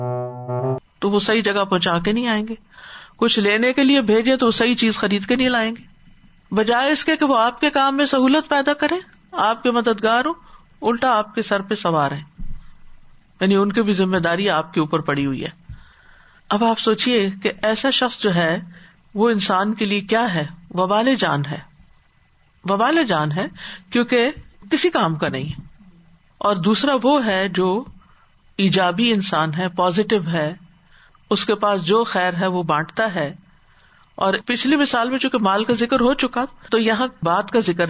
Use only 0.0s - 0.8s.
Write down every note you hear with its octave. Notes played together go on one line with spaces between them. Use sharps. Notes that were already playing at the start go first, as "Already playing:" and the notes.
Already playing: B2
B2
C3